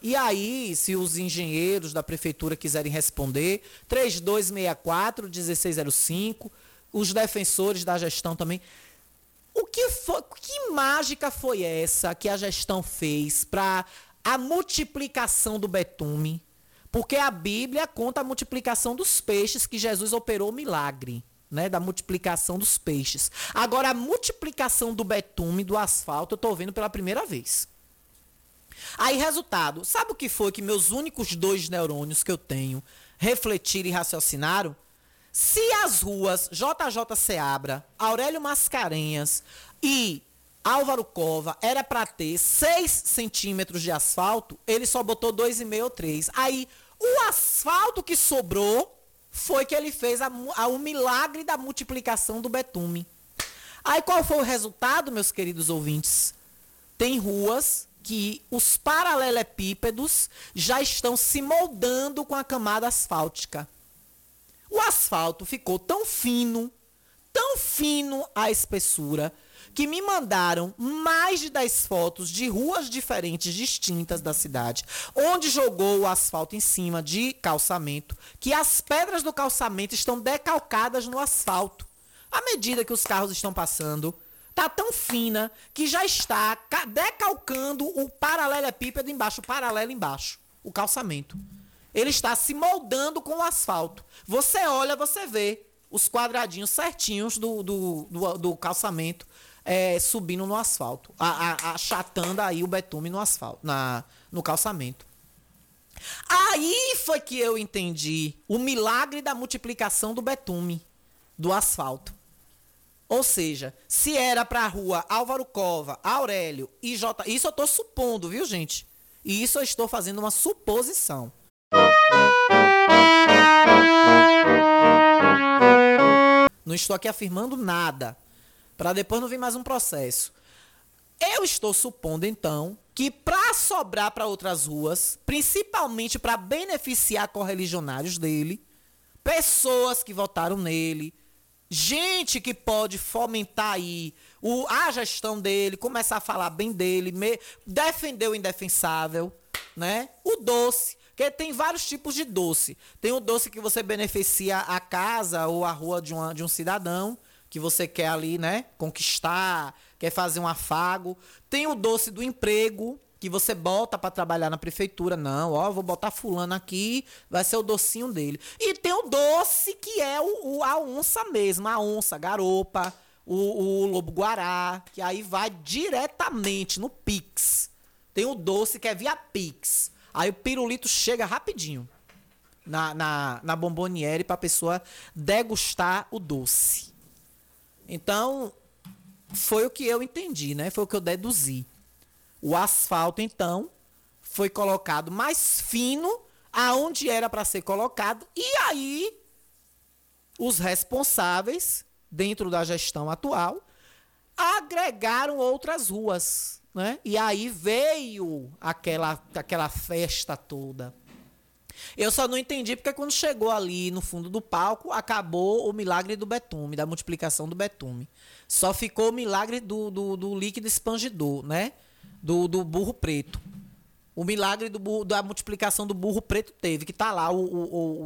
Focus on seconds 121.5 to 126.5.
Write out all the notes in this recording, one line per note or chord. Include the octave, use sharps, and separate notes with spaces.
G2 E3 A#3 D#5
C#3 G#3 B4
G#2 G3 A#3 G4
G2 G3 A#3 E4
G#2 G3 A#3 D#4
G#2 G3 A#3 E4
A#2 A#3
G2 E3 G3 A#3 D#4
G2 D#3 A#3
G2 D#3 G#3 C#4
B2 G3 A#3 B3
C#3 E3 G#3 C#4